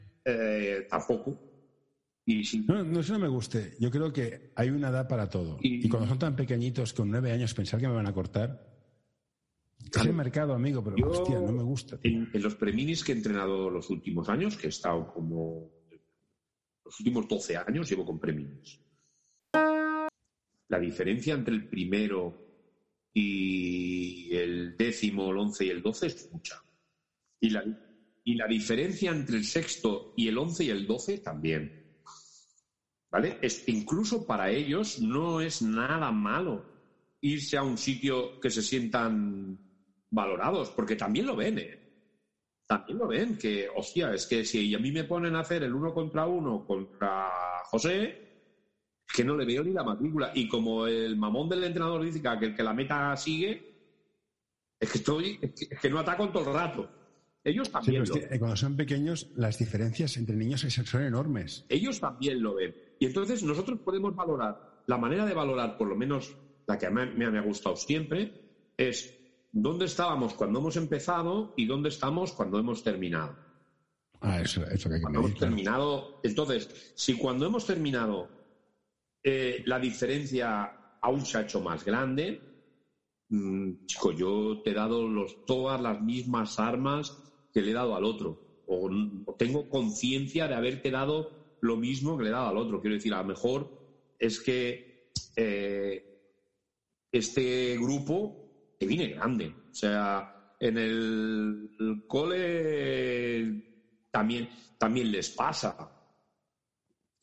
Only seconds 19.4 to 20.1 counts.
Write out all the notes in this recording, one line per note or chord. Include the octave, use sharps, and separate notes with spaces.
D#4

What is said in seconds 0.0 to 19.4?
eh, tampoco. Y si... no, no es que no me guste. Yo creo que hay una edad para todo. Y, cuando son tan pequeñitos, con nueve años, pensar que me van a cortar. Es el mercado, amigo, pero hostia, no me gusta. En, en, los preminis que he entrenado los últimos años, que he estado como los últimos 12 años llevo con premios.